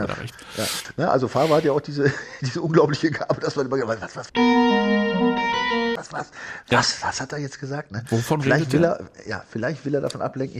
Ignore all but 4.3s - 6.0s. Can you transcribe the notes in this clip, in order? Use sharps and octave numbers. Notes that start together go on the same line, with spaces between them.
B3 A#4
B3
G#3
F#3
B3
A#4
B4
A#3 A#4